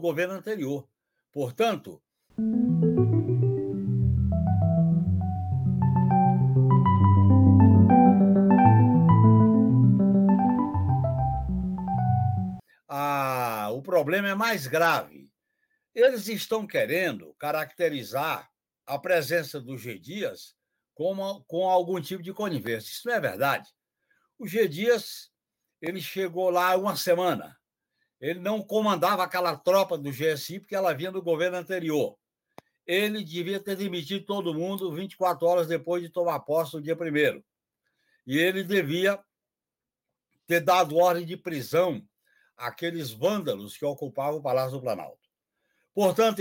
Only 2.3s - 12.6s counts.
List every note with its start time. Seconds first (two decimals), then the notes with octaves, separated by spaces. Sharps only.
2.38 A3
2.53 B3
2.69 E3
2.82 B3 A4
2.97 A2 F#4
3.13 D4 E4
3.28 B2 F#4
3.42 D4 G4
3.57 D4
3.73 G3
3.87 B2
4.02 E2
4.18 G3
4.32 E3 E5
4.47 G2 F#5
4.62 E3 E5
4.77 E3
4.92 F#3
5.07 F#2
5.21 F#2 F#5
5.36 F#2
5.52 C3
5.66 F#3
5.82 C3 A5
5.96 F#3 A5
6.11 F#3 G5
6.26 C3
6.41 C3
6.56 C3
6.71 F#3 B5
6.85 G2 B5
7.00 G2 B5
7.16 G2
7.30 C4
7.46 G2
7.60 A3 A5
7.75 F#3
7.90 B3 G5
8.05 G3
8.20 G3
8.36 G3
8.51 B3 A5
8.58 G5
8.65 A2 A5
8.79 B3
8.94 E3
9.09 A2 B5
9.24 A3
9.40 A3
9.54 C4
9.70 B2
9.84 G3
9.99 G3
10.14 G3
10.29 B3 A5
10.39 G5
10.44 B3 A5
10.59 D4 B5
10.74 F#2 A5
10.88 C3 G5
11.03 C3 E5
11.18 C2 G5
11.34 C2
11.49 F#3
11.64 F#3
11.78 F#3 A5
11.88 G5
11.94 B2 F#5
12.07 G2
12.23 G2
12.37 F#3